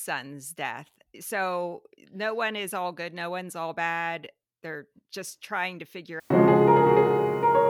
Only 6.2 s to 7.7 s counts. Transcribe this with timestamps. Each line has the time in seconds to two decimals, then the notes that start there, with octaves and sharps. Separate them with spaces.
6.30 C#3 F3 G#3 F#4
6.48 G#4
6.67 A#4
6.76 G#4
6.86 F#4
6.97 G#4
7.43 A#4
7.55 C#5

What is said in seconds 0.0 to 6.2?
son's death. So no one is all good, no one's all bad. They're just trying to figure